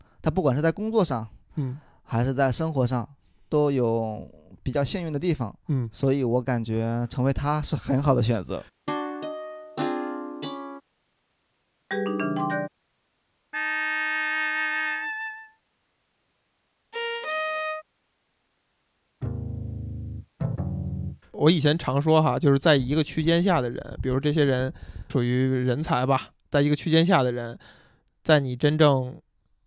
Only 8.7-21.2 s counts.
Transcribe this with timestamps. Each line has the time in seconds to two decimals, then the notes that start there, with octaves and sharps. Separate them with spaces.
8.88 D4 F#4 G#5 C6
9.22 D#5
9.77 C4 D4 F4 G#4
10.42 C#4 B5 D6
11.91 G3 G4 G#4 B4
12.06 D4 D#4
12.19 C#3 E3 D4
12.36 G5 C6 D6
12.50 D5 F#6 G6 A#6
13.54 D#4 A5
16.94 A#4
17.27 D#5
19.22 D#2 G#2 C3
20.41 G#1 A2 C3 E3
20.58 E2 G2 C#3 F#3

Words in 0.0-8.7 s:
他不管是在工作上嗯还是在生活上都有比较幸运的地方，嗯，所以我感觉成为他是很好的选择。